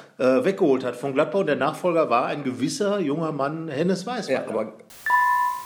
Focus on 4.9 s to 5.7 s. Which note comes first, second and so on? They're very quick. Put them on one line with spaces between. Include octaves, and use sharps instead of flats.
A6 B5 C6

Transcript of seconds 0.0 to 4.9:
äh, weggeholt hat von Gladbach. Und der Nachfolger war ein gewisser junger Mann, Hennes Weißmann. Ja, aber